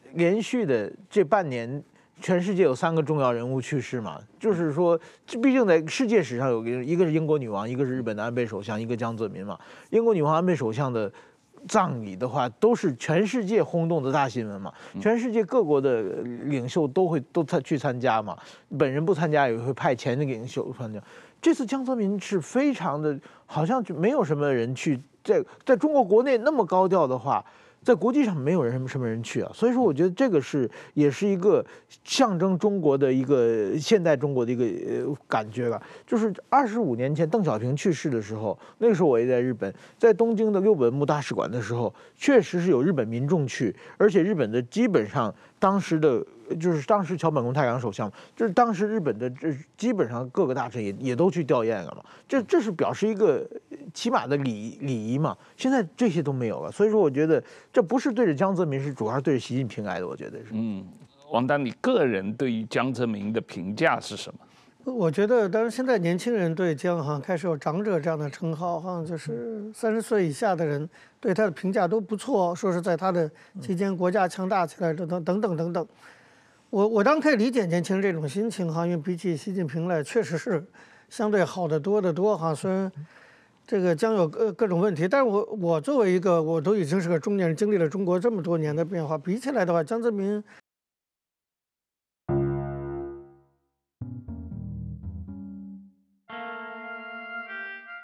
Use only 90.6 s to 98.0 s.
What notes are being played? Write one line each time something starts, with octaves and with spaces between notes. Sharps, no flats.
C#2
G#2 B2 B3 C#4
E2 A3 A#3 C#4
D2 A2 D#3 G3
E2 G2
G3 C#4
A3 A#3 F5
G4
F5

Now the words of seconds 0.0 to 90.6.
连续的这半年，全世界有三个重要人物去世嘛，就是说，这毕竟在世界史上有一个，一个是英国女王，一个是日本的安倍首相，一个江泽民嘛。英国女王、安倍首相的葬礼的话，都是全世界轰动的大新闻嘛，全世界各国的领袖都会都参去参加嘛，本人不参加也会派前的领袖参加。这次江泽民是非常的，好像就没有什么人去，在在中国国内那么高调的话。在国际上没有人什么什么人去啊，所以说我觉得这个是也是一个象征中国的一个现代中国的一个呃感觉吧。就是二十五年前邓小平去世的时候，那个时候我也在日本，在东京的六本木大使馆的时候，确实是有日本民众去，而且日本的基本上当时的。就是当时桥本龙太郎首相，就是当时日本的这基本上各个大臣也也都去吊唁了嘛，这这是表示一个起码的礼礼仪嘛。现在这些都没有了，所以说我觉得这不是对着江泽民，是主要是对着习近平来的。我觉得是。嗯，王丹，你个人对于江泽民的评价是什么？我觉得，当然现在年轻人对江哈开始有长者这样的称号好像，就是三十岁以下的人对他的评价都不错，说是在他的期间国家强大起来等等等等等等。我我当然可以理解年轻人这种心情哈，因为比起习近平来，确实是相对好得多得多哈。虽然这个将有各各种问题。但是我我作为一个，我都已经是个中年人，经历了中国这么多年的变化，比起来的话，江泽民